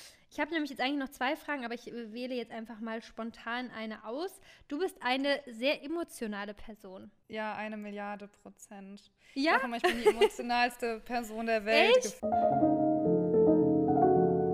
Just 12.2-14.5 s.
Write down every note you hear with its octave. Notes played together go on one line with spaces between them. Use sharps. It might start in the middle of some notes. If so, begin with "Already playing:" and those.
A3 D#5
F5
D#5
C#3 F5
D#4 D#5
C#3
F3 A4
A3 A4
D#4 D#5
C#3
C#3 F#5
F5
F#4 F#5
F3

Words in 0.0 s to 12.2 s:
Ich habe nämlich jetzt eigentlich noch zwei Fragen, aber ich äh, wähle jetzt einfach mal spontan eine aus. Du bist eine sehr emotionale Person. Ja, eine Milliarde Prozent. Ja? Ich immer, ich bin die emotionalste Person der Welt Echt?